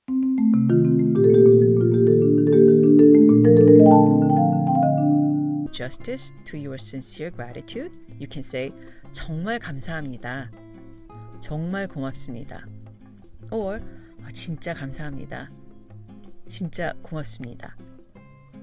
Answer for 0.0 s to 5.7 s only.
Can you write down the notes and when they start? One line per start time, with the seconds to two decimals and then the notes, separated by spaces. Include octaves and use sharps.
0.08 C4
0.23 C4
0.38 A3
0.54 C3
0.70 D#3 F4
0.85 C4
0.99 A3
1.15 A#2 G4
1.24 A4
1.30 A#3 G4
1.46 A#2
1.62 F3
1.76 A#2 F4
1.92 A#3 G4
2.07 D#3 A4
2.22 D4
2.38 D#3
2.47 A4
2.52 A#3 G4
2.68 D#3
2.83 D4
2.99 D4 A4
3.15 A3
3.29 A#2
3.45 F3 A#4
3.57 A4
3.61 D4
3.68 A#4
3.75 A3 D#5
3.86 G5
3.91 D3 A5
4.07 C4
4.22 D3
4.30 G5
4.37 F3 F5
4.53 D3
4.67 C4 G5
4.75 F5
4.83 D3 D#5
4.98 D4